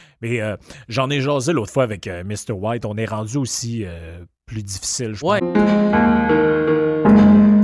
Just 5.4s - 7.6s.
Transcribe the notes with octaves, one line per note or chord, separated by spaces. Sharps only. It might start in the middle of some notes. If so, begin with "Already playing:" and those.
Already playing: F3 C4
G#3
D#2
D#3
D#3
F#1 G#3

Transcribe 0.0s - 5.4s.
Mais euh, j'en ai jasé l'autre fois avec euh, Mr. White. On est rendu aussi euh, plus difficile, je Ouais.